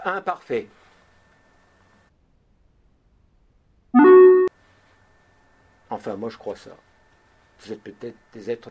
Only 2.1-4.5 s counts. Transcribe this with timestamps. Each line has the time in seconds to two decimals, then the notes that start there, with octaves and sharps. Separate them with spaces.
3.94 B3
3.99 D4
4.04 F#4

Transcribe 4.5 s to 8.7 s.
Enfin, moi je crois ça. Vous êtes peut-être des êtres